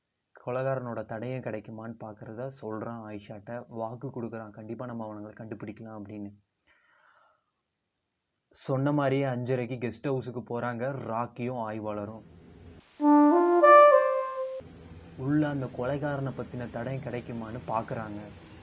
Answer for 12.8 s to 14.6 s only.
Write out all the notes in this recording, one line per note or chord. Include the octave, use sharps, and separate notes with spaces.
D4
F4
D5
C5